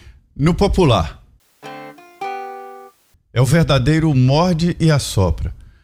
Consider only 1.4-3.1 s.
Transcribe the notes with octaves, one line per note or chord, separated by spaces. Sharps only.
D3 A3 C4
F4
B3 G4